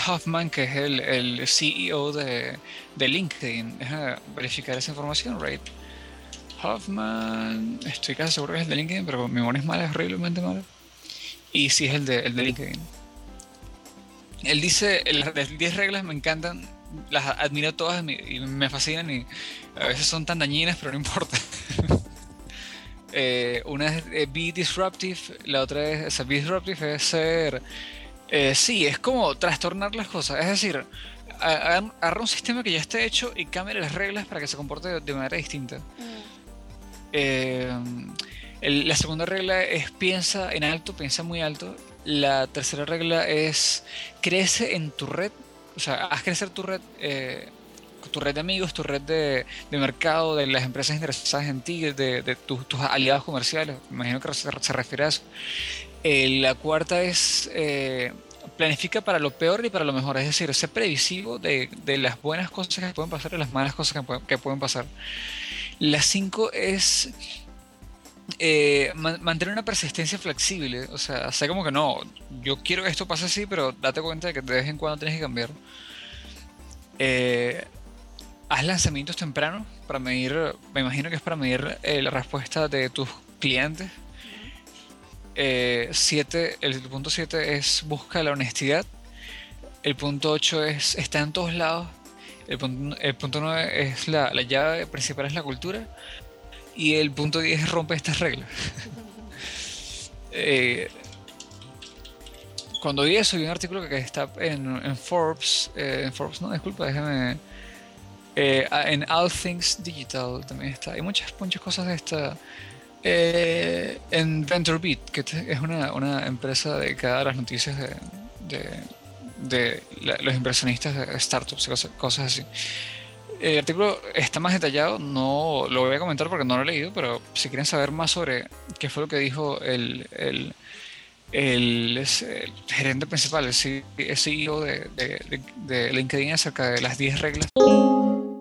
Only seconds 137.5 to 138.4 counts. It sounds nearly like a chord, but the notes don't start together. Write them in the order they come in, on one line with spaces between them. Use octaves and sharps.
C4 G#4 C#4 G#3 C#5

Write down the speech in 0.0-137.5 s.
Hoffman, que es el, CEO de, LinkedIn. Deja verificar esa información, Reid Hoffman, estoy casi seguro que es el de LinkedIn, pero mi memoria es mala, es horriblemente mala. Y sí es el de, el de LinkedIn. Él dice, las 10 reglas me encantan, las admiro todas y me fascinan y a veces son tan dañinas, pero no importa. Eh, una es eh, be disruptive, la otra es, ser be disruptive es ser, eh, sí, es como trastornar las cosas, es decir, agarra un sistema que ya está hecho y cambia las reglas para que se comporte de, manera distinta. Mm. La segunda regla es piensa en alto, piensa muy alto la tercera regla es crece en tu red, o sea, haz crecer tu red, eh, tu red de amigos, tu red de, mercado, de las empresas interesadas en ti, de, tus aliados comerciales. Me imagino que se, refiere a eso. Eh, la cuarta es eh, planifica para lo peor y para lo mejor, es decir, sé previsivo de, las buenas cosas que pueden pasar y las malas cosas que, que pueden pasar. La cinco es eh, mantener una persistencia flexible. O sea, sé como que no, yo quiero que esto pase así, pero date cuenta de que de vez en cuando tienes que cambiar. Eh, haz lanzamientos tempranos para medir, me imagino que es para medir eh, la respuesta de tus clientes. Siete, el punto 7 es busca la honestidad. El punto 8 es está en todos lados. El punto, el punto 9 es la, la llave principal es la cultura. Y el punto 10 rompe estas reglas. Eh, cuando vi eso, vi un artículo que está en, Forbes, eh, en Forbes, no, disculpa, déjame. Eh, en All Things Digital también está. Hay muchas, muchas cosas de esta, Eh, en VentureBeat, que es una, una, empresa dedicada a las noticias de, de, los inversionistas de startups y cosas, así. El artículo está más detallado, no lo voy a comentar porque no lo he leído, pero si quieren saber más sobre qué fue lo que dijo el, el, el, gerente principal, el CEO de, de, de, LinkedIn acerca de las 10 reglas